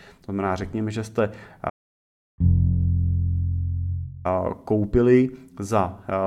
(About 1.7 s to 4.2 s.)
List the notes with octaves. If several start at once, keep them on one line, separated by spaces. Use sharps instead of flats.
F1 F2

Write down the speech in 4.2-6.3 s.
koupili za